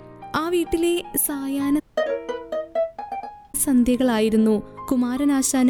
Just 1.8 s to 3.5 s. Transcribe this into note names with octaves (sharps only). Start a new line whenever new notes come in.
D#5
E4 A#4 C#5
B4
D#5
E5
G#5
G5
G#5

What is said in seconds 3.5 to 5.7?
സന്ധ്യകളായിരുന്നു കുമാരനാശാന്